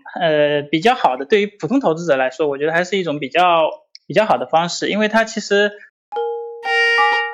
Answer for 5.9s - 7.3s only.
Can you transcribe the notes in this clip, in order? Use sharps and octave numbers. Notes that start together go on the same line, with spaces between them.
A#4 G#5
A#4 G5
G#5 D6 B6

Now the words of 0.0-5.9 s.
呃比较好的，对于普通投资者来说，我觉得还是一种比较比较好的方式，因为它其实